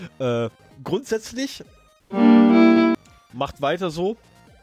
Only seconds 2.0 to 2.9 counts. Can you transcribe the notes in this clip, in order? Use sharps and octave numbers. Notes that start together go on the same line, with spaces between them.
G3 A#3 D4
E4